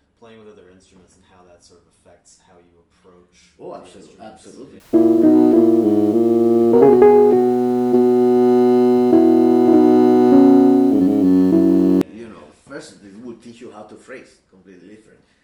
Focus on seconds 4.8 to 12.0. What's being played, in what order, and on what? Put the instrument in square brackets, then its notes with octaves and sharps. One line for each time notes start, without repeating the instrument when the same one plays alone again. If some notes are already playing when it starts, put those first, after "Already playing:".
[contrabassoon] A#2 [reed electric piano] E4
[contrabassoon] A#2
[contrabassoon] B2 [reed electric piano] D#4
[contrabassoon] A#2 [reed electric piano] E4
[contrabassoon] G#2
A#2
[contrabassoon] B2 [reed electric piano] A#4
[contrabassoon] C#3 [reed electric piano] G#4
[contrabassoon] B2 [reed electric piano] F#4
[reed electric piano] G#4
F#4
[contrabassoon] B2
[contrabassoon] B2 [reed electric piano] E4
[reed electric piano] E4
D#4
C#4
[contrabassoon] G#2
F#2
G#2
F#2
[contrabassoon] F#2 [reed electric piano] E4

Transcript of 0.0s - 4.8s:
playing with other instruments and how that sort of affects how you approach. Oh, absolutely, absolutely.